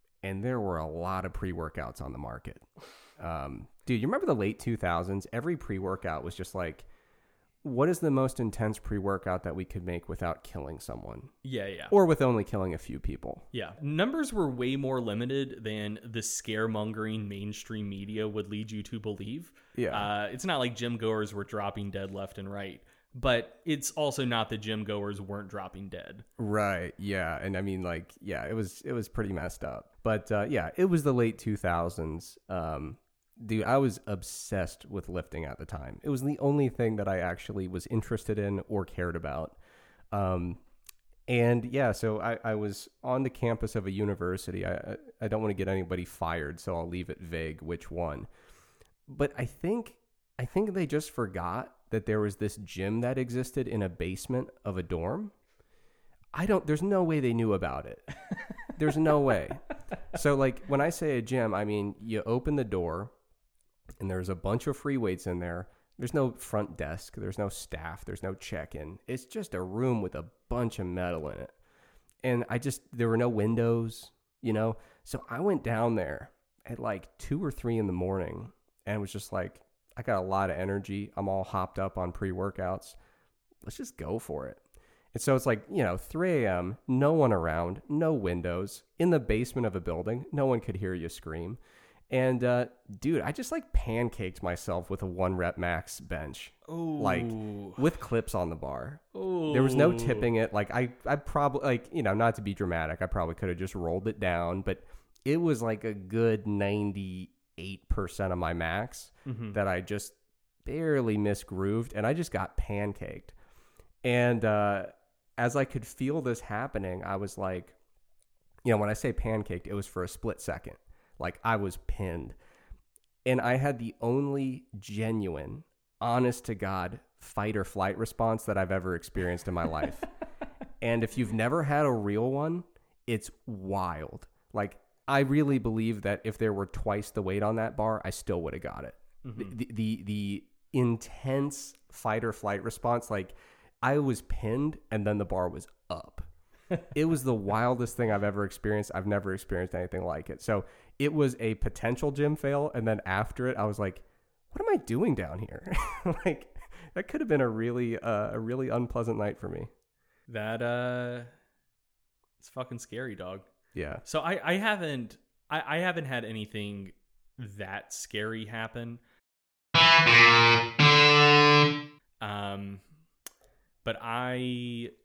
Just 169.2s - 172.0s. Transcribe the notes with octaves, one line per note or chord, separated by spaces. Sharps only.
E3
A#2
D3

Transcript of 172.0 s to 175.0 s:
Um but I